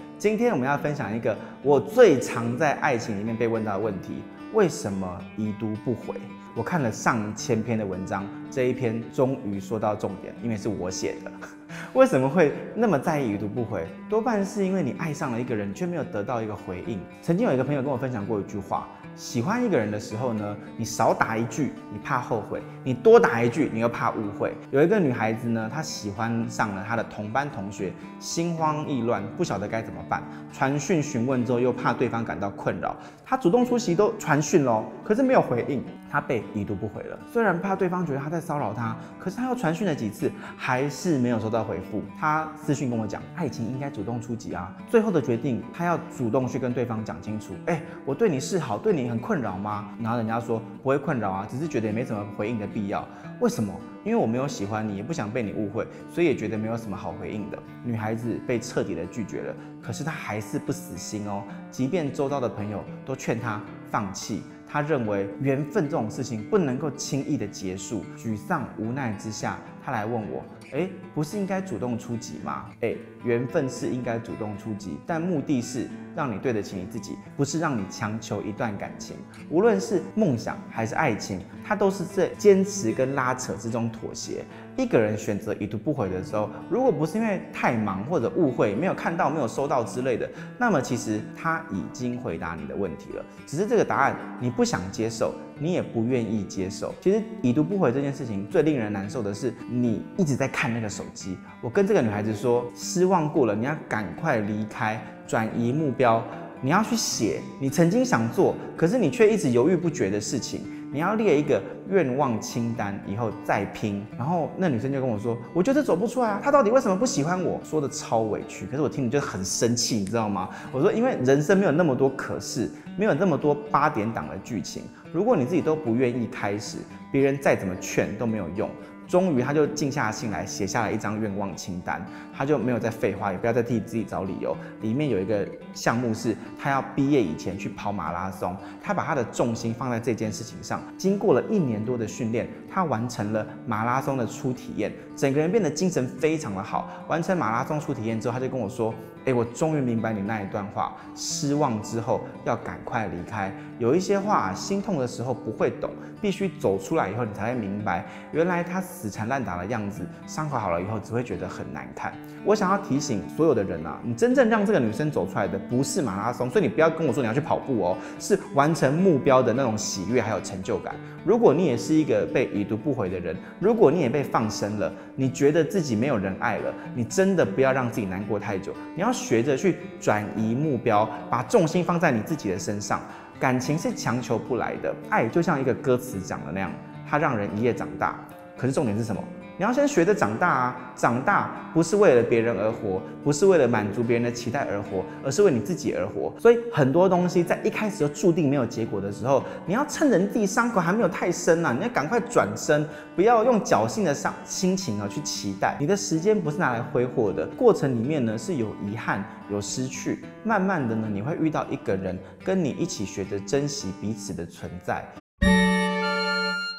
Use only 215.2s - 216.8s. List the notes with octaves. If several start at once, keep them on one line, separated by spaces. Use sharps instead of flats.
F#3 A4 D5 A#6
F6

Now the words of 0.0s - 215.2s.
今天我们要分享一个我最常在爱情里面被问到的问题：为什么已读不回？我看了上千篇的文章，这一篇终于说到重点，因为是我写的。为什么会那么在意已读不回？多半是因为你爱上了一个人，却没有得到一个回应。曾经有一个朋友跟我分享过一句话。喜欢一个人的时候呢，你少打一句，你怕后悔；你多打一句，你又怕误会。有一个女孩子呢，她喜欢上了她的同班同学，心慌意乱，不晓得该怎么办。传讯询问之后，又怕对方感到困扰。她主动出击都传讯咯，可是没有回应，她被已读不回了。虽然怕对方觉得她在骚扰他，可是他又传讯了几次，还是没有收到回复。他私讯跟我讲，爱情应该主动出击啊。最后的决定，他要主动去跟对方讲清楚。哎，我对你示好，对你。很困扰吗？然后人家说不会困扰啊，只是觉得也没什么回应的必要。为什么？因为我没有喜欢你，也不想被你误会，所以也觉得没有什么好回应的。女孩子被彻底的拒绝了，可是她还是不死心哦。即便周遭的朋友都劝她放弃，他认为缘分这种事情不能够轻易的结束。沮丧无奈之下，他来问我。哎，不是应该主动出击吗？哎，缘分是应该主动出击，但目的是让你对得起你自己，不是让你强求一段感情。无论是梦想还是爱情，它都是在坚持跟拉扯之中妥协。一个人选择已读不回的时候，如果不是因为太忙或者误会没有看到、没有收到之类的，那么其实他已经回答你的问题了，只是这个答案你不想接受。你也不愿意接受。其实已读不回这件事情最令人难受的是，你一直在看那个手机。我跟这个女孩子说，失望过了，你要赶快离开，转移目标。你要去写你曾经想做，可是你却一直犹豫不决的事情。你要列一个愿望清单，以后再拼。然后那女生就跟我说：“我就是走不出来啊，他到底为什么不喜欢我？”说的超委屈，可是我听你就很生气，你知道吗？我说：“因为人生没有那么多可是，没有那么多八点档的剧情。如果你自己都不愿意开始，别人再怎么劝都没有用。”终于，他就静下心来，写下了一张愿望清单。他就没有再废话，也不要再替自己找理由。里面有一个项目是，他要毕业以前去跑马拉松。他把他的重心放在这件事情上。经过了一年多的训练，他完成了马拉松的初体验，整个人变得精神非常的好。完成马拉松初体验之后，他就跟我说。哎，我终于明白你那一段话，失望之后要赶快离开。有一些话，心痛的时候不会懂，必须走出来以后，你才会明白，原来他死缠烂打的样子，伤口好了以后只会觉得很难看。我想要提醒所有的人啊，你真正让这个女生走出来的不是马拉松，所以你不要跟我说你要去跑步哦，是完成目标的那种喜悦还有成就感。如果你也是一个被已读不回的人，如果你也被放生了，你觉得自己没有人爱了，你真的不要让自己难过太久，你要。学着去转移目标，把重心放在你自己的身上。感情是强求不来的，爱就像一个歌词讲的那样，它让人一夜长大。可是重点是什么？你要先学着长大啊！长大不是为了别人而活，不是为了满足别人的期待而活，而是为你自己而活。所以很多东西在一开始就注定没有结果的时候，你要趁人地伤口还没有太深啊，你要赶快转身，不要用侥幸的伤心情啊去期待。你的时间不是拿来挥霍的，过程里面呢是有遗憾、有失去。慢慢的呢，你会遇到一个人，跟你一起学着珍惜彼此的存在。